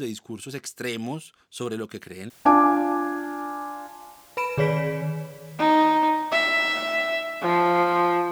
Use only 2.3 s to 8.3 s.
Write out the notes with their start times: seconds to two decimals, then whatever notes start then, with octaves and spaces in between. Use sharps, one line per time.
2.45 D4 F4 G#5 A5 D6
4.37 B4 B5 D7 E7
4.58 D#3 G#4 C#5 D5 B6
5.59 D#4
6.32 E5
7.42 F3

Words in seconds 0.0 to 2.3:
de discursos extremos sobre lo que creen